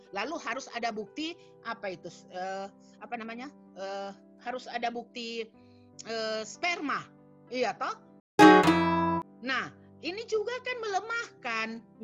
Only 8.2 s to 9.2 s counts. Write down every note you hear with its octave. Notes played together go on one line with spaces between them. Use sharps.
F#3 D#4 G#4
F2 E4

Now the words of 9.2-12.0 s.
Nah, ini juga kan melemahkan hmm.